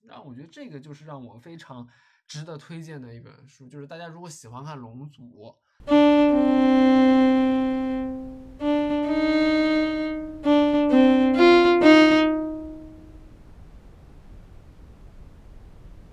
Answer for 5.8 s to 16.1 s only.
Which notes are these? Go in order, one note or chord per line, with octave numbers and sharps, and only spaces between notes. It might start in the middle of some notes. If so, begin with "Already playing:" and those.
D4
C4
D4
D#4
D4
C4
F4
D#4